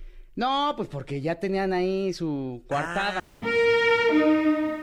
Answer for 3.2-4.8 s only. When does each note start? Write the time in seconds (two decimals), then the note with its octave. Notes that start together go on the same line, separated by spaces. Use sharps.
3.43 A#4
4.12 D#4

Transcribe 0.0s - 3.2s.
No, pues porque ya tenían ahí su coartada.